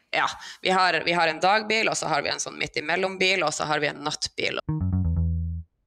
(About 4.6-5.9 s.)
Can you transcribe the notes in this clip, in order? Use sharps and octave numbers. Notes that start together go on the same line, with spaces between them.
D#3
F#2
F#2
E2
E2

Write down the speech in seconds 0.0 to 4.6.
Ja. Vi har, vi har en dagbil, og så har vi en sånn midt imellom-bil, og så har vi en nattbil.